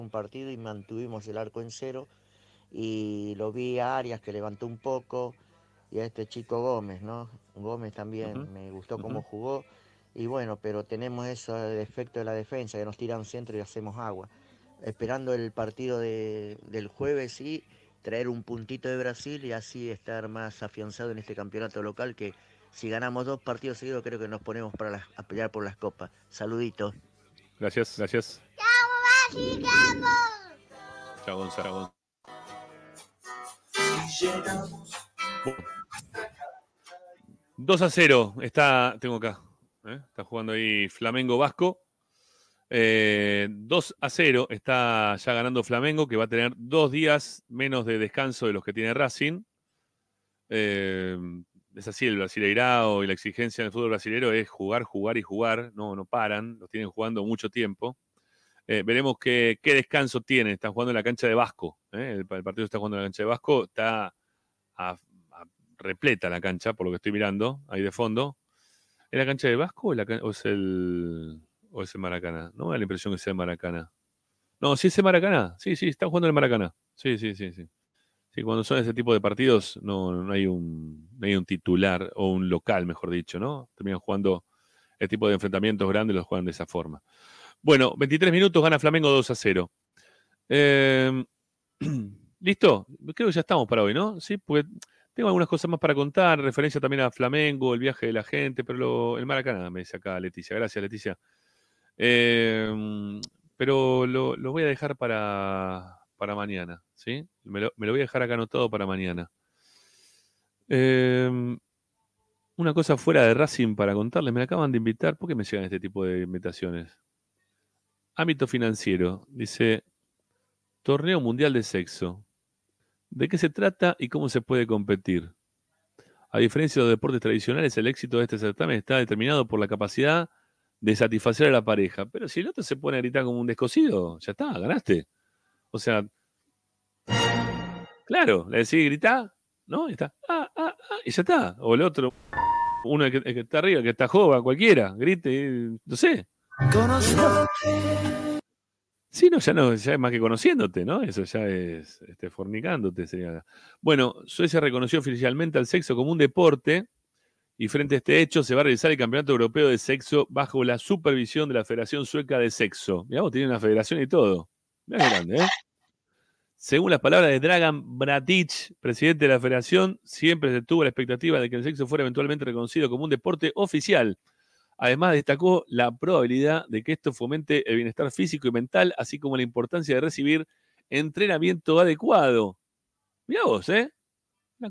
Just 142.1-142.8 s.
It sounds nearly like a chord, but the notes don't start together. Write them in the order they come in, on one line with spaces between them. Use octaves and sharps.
A6 A#5 C6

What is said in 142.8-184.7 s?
uno que, está arriba, que está joven, cualquiera, grite, no sé. Sí, no, ya no, ya es más que conociéndote, ¿no? Eso ya es este, fornicándote. Sería. Bueno, Suecia reconoció oficialmente al sexo como un deporte y frente a este hecho se va a realizar el Campeonato Europeo de Sexo bajo la supervisión de la Federación Sueca de Sexo. Mirá, vos tiene una federación y todo. Mirá grande, ¿eh? Según las palabras de Dragan Bratic, presidente de la federación, siempre se tuvo la expectativa de que el sexo fuera eventualmente reconocido como un deporte oficial. Además, destacó la probabilidad de que esto fomente el bienestar físico y mental, así como la importancia de recibir entrenamiento adecuado. Mirá vos, ¿eh? Una